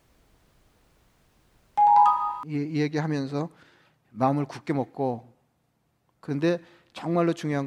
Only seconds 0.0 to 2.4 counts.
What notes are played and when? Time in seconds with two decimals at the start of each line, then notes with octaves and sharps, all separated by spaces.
1.77 G#5
1.87 A#5
1.96 B5
2.06 D#6